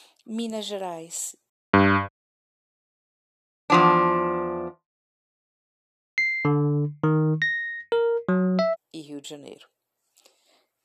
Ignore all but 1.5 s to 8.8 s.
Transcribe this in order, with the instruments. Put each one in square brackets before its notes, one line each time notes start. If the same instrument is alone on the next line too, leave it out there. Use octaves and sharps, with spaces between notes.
[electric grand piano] G2
[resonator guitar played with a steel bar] E2 F3 D4
[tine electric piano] C7
D3
D#3
A#6
A#4
F#3
E5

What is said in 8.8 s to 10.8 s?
e Rio de Janeiro.